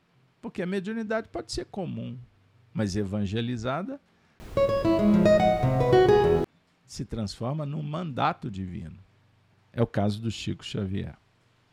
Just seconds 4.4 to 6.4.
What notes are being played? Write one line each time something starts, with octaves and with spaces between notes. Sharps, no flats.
C#5
C#5
E4
G#3
F3
D#5
F#5
C3
B4
F#4
G#4
E2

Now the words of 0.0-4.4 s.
Porque a mediunidade pode ser comum, mas evangelizada